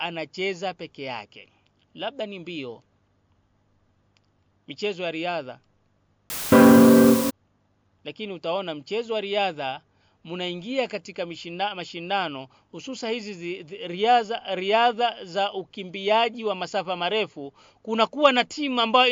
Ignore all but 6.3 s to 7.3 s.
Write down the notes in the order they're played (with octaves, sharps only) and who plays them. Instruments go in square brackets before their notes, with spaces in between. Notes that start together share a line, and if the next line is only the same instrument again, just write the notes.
[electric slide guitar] A#3 C#4 G4 B4 C5 D#5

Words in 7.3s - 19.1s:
Lakini utaona mchezo wa riadha mnaingia katika mashindano hususa hizi zi, zi, riadha, riadha za ukimbiaji wa masafa marefu kunakuwa na timu ambayo